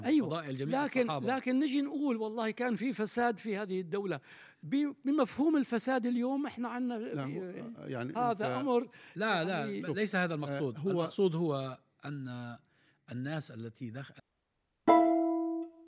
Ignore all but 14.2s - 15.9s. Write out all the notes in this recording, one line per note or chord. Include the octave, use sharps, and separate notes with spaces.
E4 E5 F5 B5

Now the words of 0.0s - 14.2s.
أيوه. فضائل جميع لكن الصحابة. لكن نجي نقول والله كان في فساد في هذه الدولة. بمفهوم الفساد اليوم إحنا عندنا لا هو- يعني هذا أمر لا لا يعني- ليس هذا المقصود. آه، هو هو- المقصود هو أن الناس التي دخ...